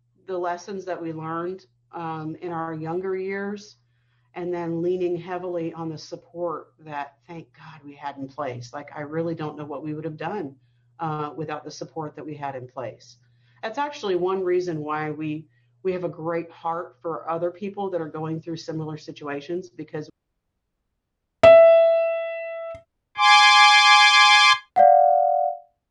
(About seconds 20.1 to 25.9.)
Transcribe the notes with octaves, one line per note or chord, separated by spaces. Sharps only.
E5
G#5 C6 D6
D5 F5 F#5